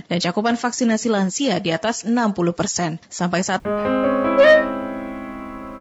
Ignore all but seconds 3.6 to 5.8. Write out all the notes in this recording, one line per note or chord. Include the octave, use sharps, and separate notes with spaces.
G#3
C4
C#4
E4
C#5
D#5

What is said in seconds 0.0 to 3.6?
dan cakupan vaksinasi lansia di atas 60 persen. Sampai saat